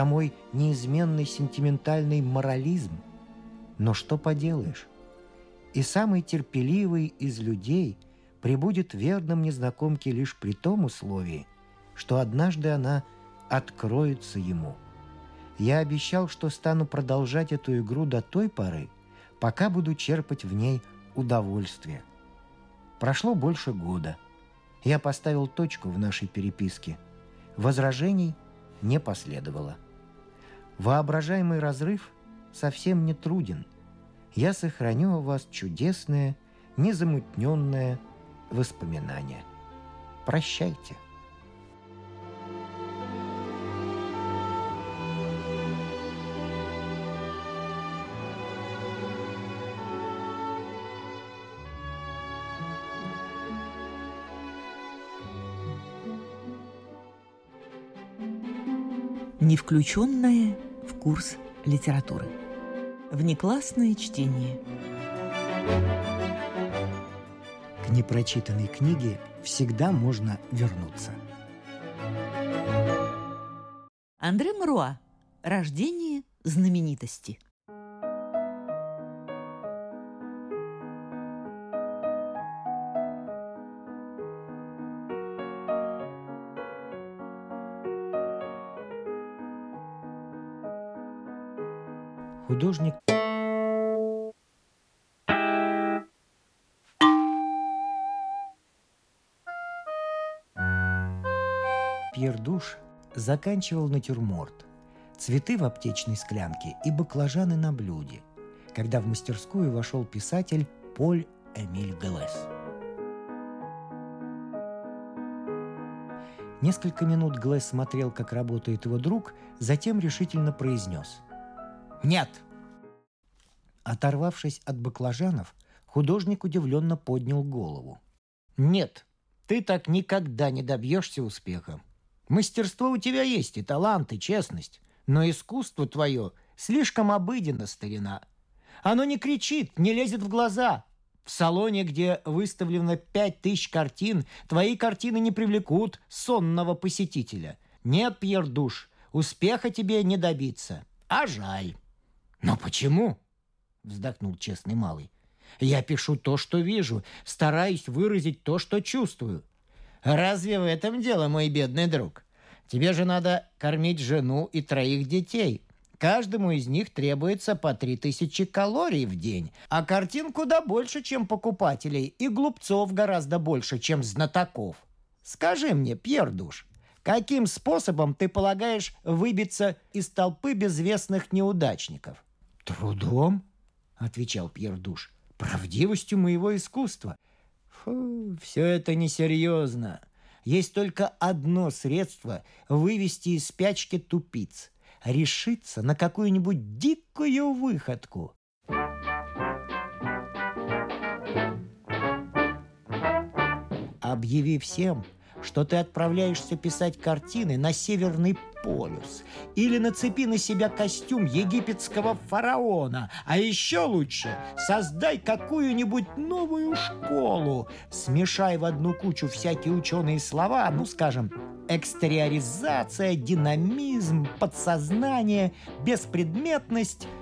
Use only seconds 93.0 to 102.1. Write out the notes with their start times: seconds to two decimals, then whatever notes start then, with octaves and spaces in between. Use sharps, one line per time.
93.08 A3
95.29 G#3 E4 G4 E5
97.01 D#4 G5 C6 D6
99.47 F5
99.87 D#5
100.58 F#2 F#5
101.25 C5
101.64 G5